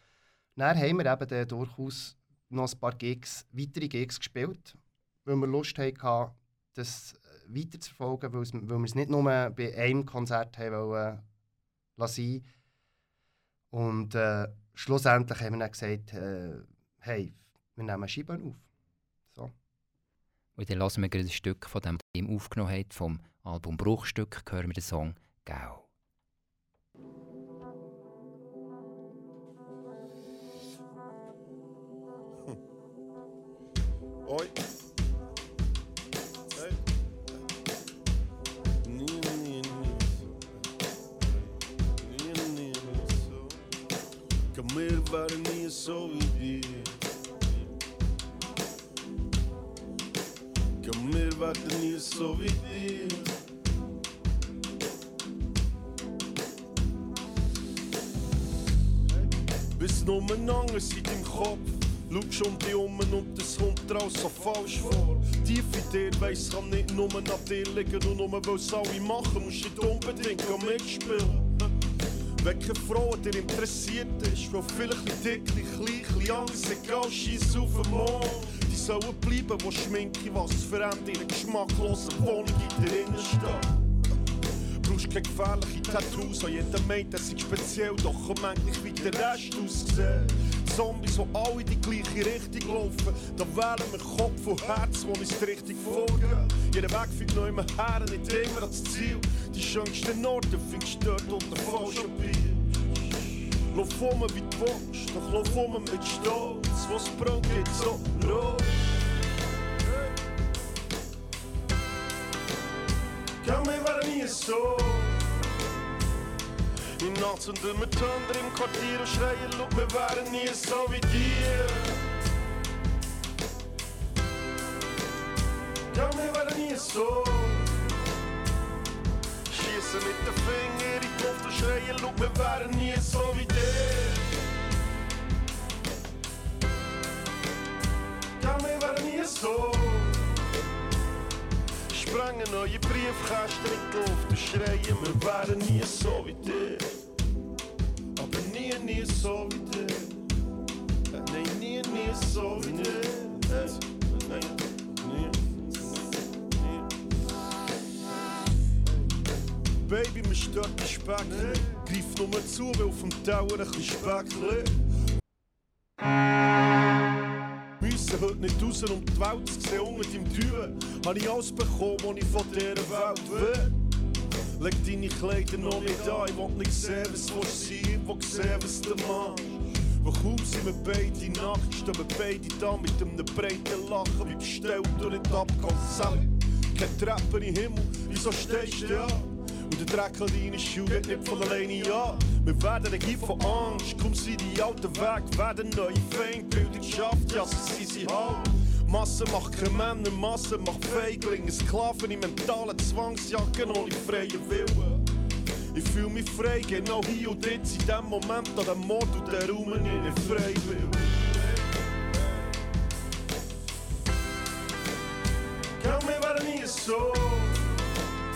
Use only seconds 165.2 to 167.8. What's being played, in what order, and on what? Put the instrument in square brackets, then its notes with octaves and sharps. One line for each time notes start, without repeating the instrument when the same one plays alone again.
[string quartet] C#3 G#3